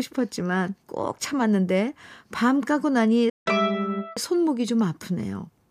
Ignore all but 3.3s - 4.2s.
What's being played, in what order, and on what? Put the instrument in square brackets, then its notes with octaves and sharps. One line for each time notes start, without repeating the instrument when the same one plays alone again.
[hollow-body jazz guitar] G3 G#3 [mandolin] E5 D6